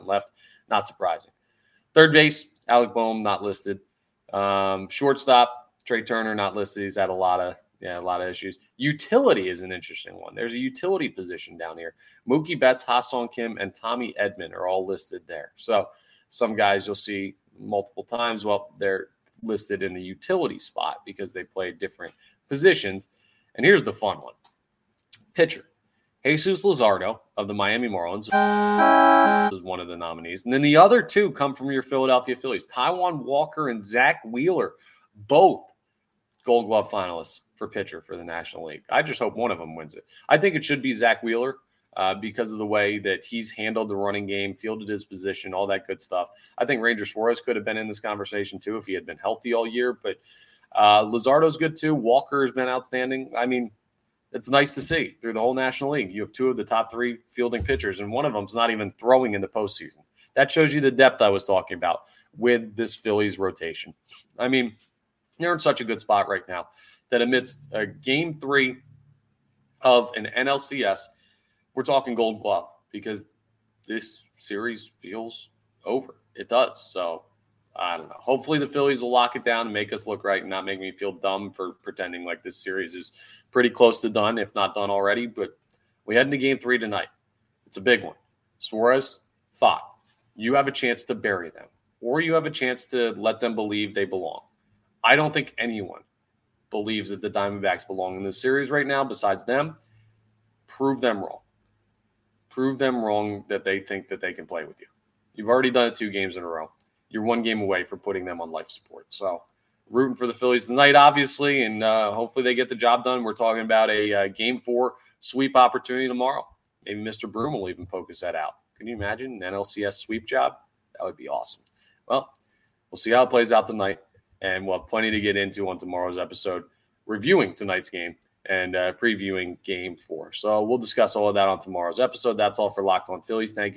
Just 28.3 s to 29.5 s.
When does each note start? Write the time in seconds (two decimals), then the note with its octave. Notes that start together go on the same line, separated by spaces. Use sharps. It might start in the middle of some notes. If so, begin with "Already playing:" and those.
28.32 G#3 G5
28.78 C#4 E4 G5
29.25 G#3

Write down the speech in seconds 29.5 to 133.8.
is one of the nominees. And then the other two come from your Philadelphia Phillies Taijuan Walker and Zack Wheeler, both gold glove finalists for pitcher for the National League. I just hope one of them wins it. I think it should be Zack Wheeler uh, because of the way that he's handled the running game, fielded his position, all that good stuff. I think Ranger Suarez could have been in this conversation too if he had been healthy all year. But uh, Luzardo's good too. Walker has been outstanding. I mean, it's nice to see through the whole National League. You have two of the top three fielding pitchers, and one of them's not even throwing in the postseason. That shows you the depth I was talking about with this Phillies rotation. I mean, they're in such a good spot right now that amidst a game three of an NLCS, we're talking gold glove because this series feels over. It does. So I don't know. Hopefully the Phillies will lock it down and make us look right and not make me feel dumb for pretending like this series is pretty close to done, if not done already. But we head into game three tonight. It's a big one. Suarez thought you have a chance to bury them, or you have a chance to let them believe they belong. I don't think anyone believes that the Diamondbacks belong in this series right now, besides them. Prove them wrong. Prove them wrong that they think that they can play with you. You've already done it two games in a row. You're one game away from putting them on life support. So, rooting for the Phillies tonight, obviously, and uh, hopefully they get the job done. We're talking about a uh, game four sweep opportunity tomorrow. Maybe Mr. Broom will even poke focus that out. Can you imagine an NLCS sweep job? That would be awesome. Well, we'll see how it plays out tonight and we'll have plenty to get into on tomorrow's episode, reviewing tonight's game and uh, previewing game four. So we'll discuss all of that on tomorrow's episode. That's all for Locked On Phillies. Thank